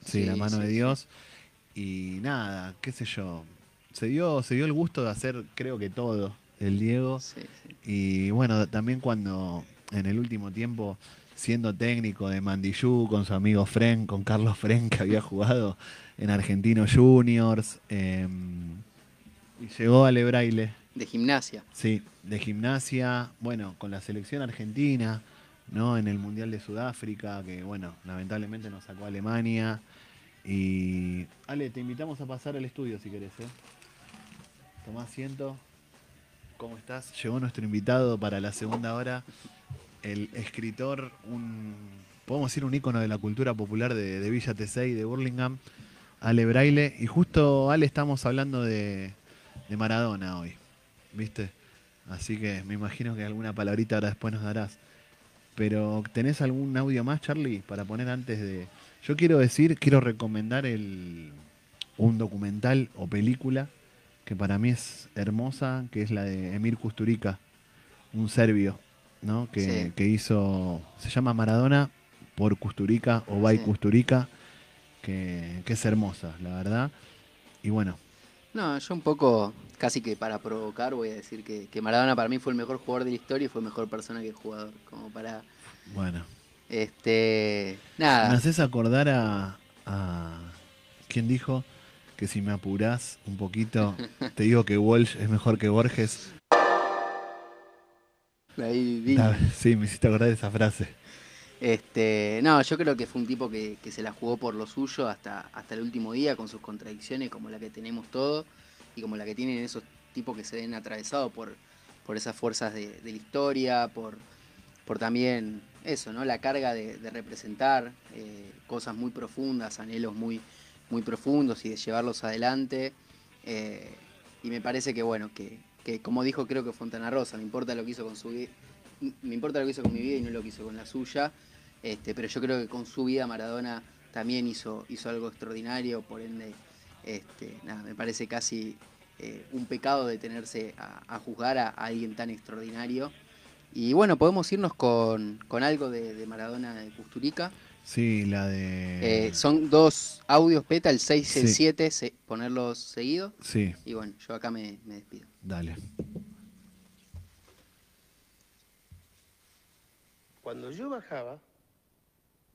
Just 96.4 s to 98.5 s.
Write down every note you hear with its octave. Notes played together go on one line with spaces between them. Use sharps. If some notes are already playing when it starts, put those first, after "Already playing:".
G3 F4 D5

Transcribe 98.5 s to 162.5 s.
Ahí vi. Sí, me hiciste acordar de esa frase. Este, no, yo creo que fue un tipo que, se la jugó por lo suyo hasta, hasta el último día, con sus contradicciones, como la que tenemos todos, y como la que tienen esos tipos que se ven atravesados por, por esas fuerzas de, la historia, por, por también eso, ¿no? La carga de, representar eh, cosas muy profundas, anhelos muy, muy profundos y de llevarlos adelante. Eh, y me parece que, bueno, que, que como dijo creo que Fontana Rosa, me importa lo que hizo con su me importa lo que hizo con mi vida y no lo que hizo con la suya. Este, pero yo creo que con su vida Maradona también hizo, hizo algo extraordinario, por ende, este, nada, me parece casi eh, un pecado detenerse a, a juzgar a, a alguien tan extraordinario. Y bueno, podemos irnos con, con algo de, de Maradona de Custurica. Sí, la de. Eh, son dos audios peta, el 6 y el Sí. 7, se- ponerlos seguidos. Sí, Y bueno, yo acá me, me despido. dale. Cuando yo bajaba,